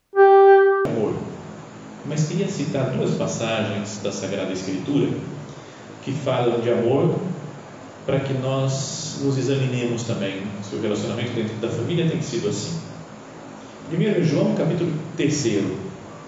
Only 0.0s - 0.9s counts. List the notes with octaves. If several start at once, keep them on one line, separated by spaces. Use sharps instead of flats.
G4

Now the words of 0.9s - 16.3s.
amor. Mas queria citar duas passagens da Sagrada Escritura que falam de amor para que nós nos examinemos também se o relacionamento dentro da família tem sido assim. Primeiro João capítulo 3,